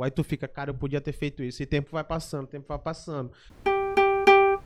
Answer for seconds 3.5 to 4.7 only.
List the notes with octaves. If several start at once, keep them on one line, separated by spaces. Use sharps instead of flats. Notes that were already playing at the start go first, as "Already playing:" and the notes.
G4
G4
G4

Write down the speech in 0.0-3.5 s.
Aí tu fica, cara, eu podia ter feito isso. E tempo vai passando, tempo vai passando.